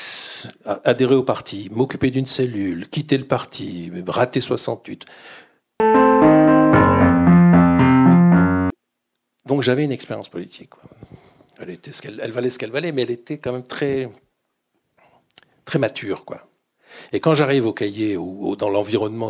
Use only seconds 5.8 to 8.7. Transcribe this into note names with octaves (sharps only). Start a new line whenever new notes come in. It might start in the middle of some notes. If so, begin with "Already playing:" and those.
Already playing: A3
C4
D#3
C4
F#1
F2
F3
F2
C3
F3
F#2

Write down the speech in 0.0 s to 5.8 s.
adhérer au parti, m'occuper d'une cellule, quitter le parti, rater 68.